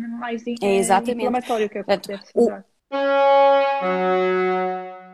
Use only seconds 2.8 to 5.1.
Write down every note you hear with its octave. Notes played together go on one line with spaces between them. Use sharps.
C#4
F#3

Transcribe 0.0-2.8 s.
E mais é exatamente. inflamatório que é o que